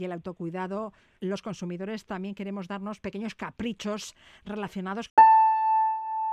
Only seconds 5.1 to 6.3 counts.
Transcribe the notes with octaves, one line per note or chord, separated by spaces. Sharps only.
A5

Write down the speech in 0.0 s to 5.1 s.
y el autocuidado, los consumidores también queremos darnos pequeños caprichos relacionados